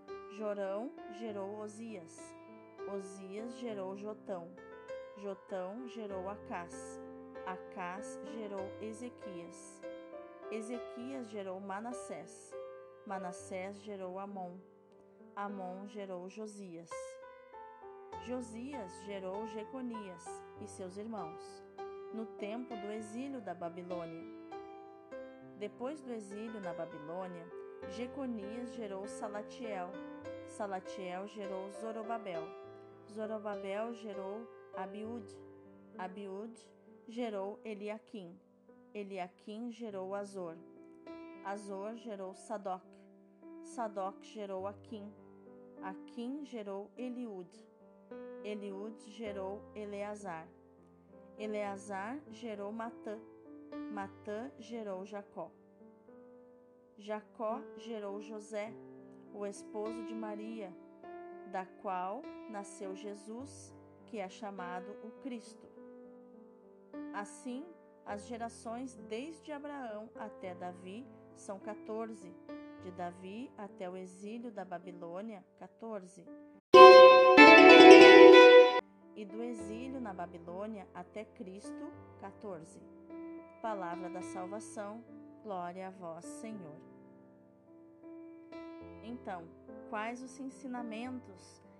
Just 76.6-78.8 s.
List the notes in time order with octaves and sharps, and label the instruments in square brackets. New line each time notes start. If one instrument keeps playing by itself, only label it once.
[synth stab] F#4 [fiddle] C5
[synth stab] D4 [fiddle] A4
[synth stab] E4
F#4
[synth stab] E4 [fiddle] B4
[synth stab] F#4
G4
[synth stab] F#4 [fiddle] B4
[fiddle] B4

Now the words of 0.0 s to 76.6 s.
Jorão gerou Osias, Osias gerou Jotão, Jotão gerou Acás, Acás gerou Ezequias, Ezequias gerou Manassés, Manassés gerou Amon, Amon gerou Josias. Josias gerou Jeconias e seus irmãos, no tempo do exílio da Babilônia. Depois do exílio na Babilônia, Jeconias gerou Salatiel, Salatiel gerou Zorobabel, Zorobabel gerou Abiúd, Abiúd gerou Eliaquim, Eliaquim gerou Azor, Azor gerou Sadoc, Sadoc gerou Aquim, Aquim gerou Eliúd, Eliúd gerou Eleazar. Eleazar gerou Matã. Matã gerou Jacó. Jacó gerou José. o esposo de Maria, da qual nasceu Jesus, que é chamado o Cristo. Assim, as gerações desde Abraão até Davi são 14, de Davi até o exílio da Babilônia, 14,